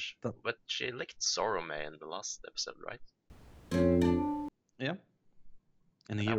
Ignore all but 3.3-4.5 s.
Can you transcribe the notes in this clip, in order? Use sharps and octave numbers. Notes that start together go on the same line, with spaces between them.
F2 C4 C#4
D4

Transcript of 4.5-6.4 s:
yeah. And Hiro.